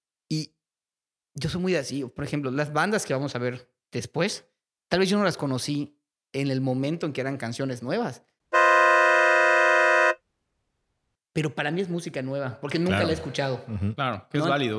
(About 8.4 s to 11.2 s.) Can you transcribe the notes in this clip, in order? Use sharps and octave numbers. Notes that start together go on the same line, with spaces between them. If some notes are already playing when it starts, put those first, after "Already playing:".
F4 B4 C5 D#5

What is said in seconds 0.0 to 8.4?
Y yo soy muy así. Por ejemplo, las bandas que vamos a ver después, tal vez yo no las conocí en el momento en que eran canciones nuevas,